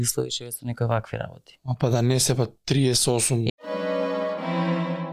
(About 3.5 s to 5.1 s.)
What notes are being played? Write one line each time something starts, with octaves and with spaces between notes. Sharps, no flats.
F#3 G#3 C#4 D4 B4 D#5
E3 F3 C4 C#4 D#4 E4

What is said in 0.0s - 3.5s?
условиш еве со некои вакви работи. А па да не се па 38.